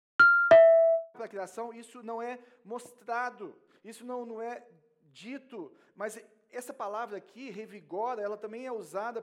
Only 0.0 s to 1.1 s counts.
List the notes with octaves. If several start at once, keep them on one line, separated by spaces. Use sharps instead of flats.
F6
E5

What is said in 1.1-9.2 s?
para a criação, isso não é mostrado, isso não, não é dito, mas essa palavra aqui, revigora, ela também é usada,